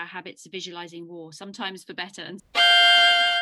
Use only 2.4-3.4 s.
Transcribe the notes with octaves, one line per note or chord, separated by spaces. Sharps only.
F5 G6